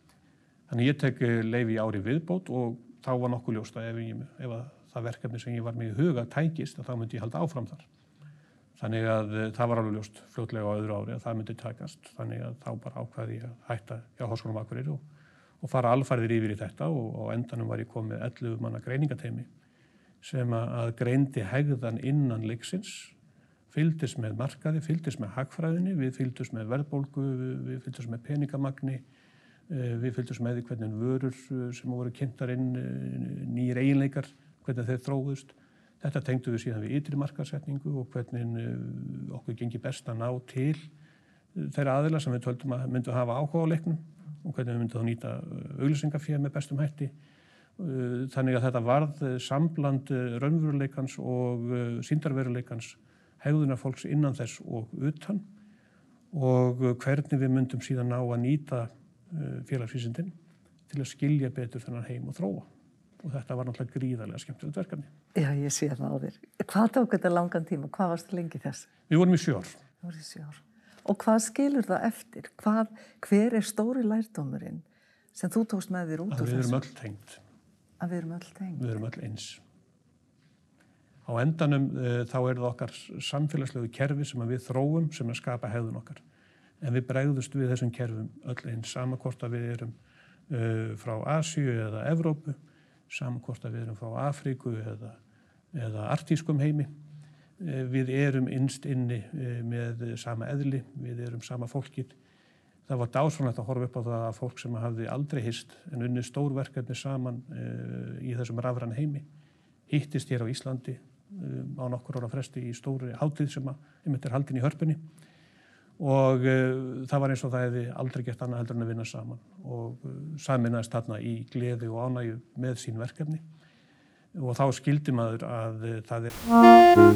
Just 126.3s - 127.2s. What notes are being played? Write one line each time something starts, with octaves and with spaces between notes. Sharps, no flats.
A#3
F4
G#2 F4